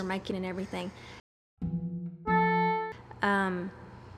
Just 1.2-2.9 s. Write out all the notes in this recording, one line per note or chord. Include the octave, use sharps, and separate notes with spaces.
E3 F3
F3 A4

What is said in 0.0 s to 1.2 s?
are making and everything.